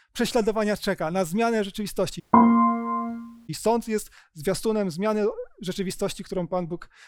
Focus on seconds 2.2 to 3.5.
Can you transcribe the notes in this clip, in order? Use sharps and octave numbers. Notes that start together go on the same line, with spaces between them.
A#3 C6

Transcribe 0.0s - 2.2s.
prześladowania czeka, na zmianę rzeczywistości.